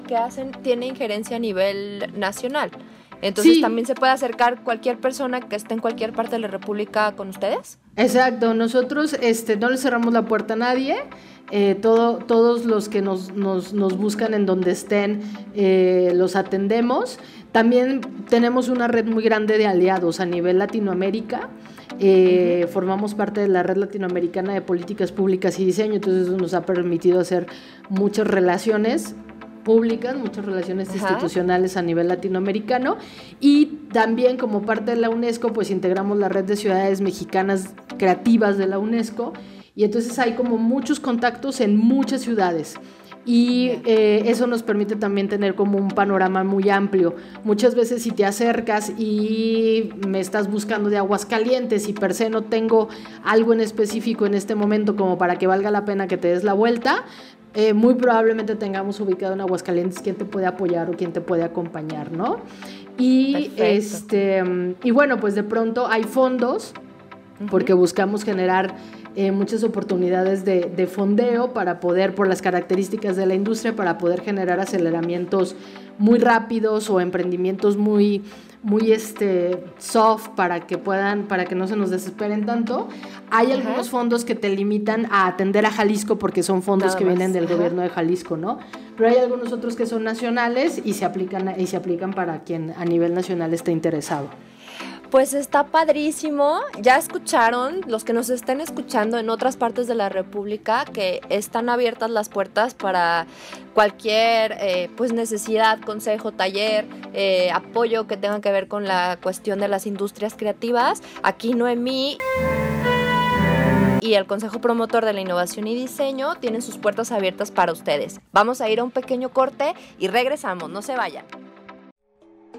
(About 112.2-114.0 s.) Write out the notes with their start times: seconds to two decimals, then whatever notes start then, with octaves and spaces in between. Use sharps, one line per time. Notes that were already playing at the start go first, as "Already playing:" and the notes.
Already playing: C5
112.35 E2 D3 A3
112.83 B4
113.31 E2 C3 G3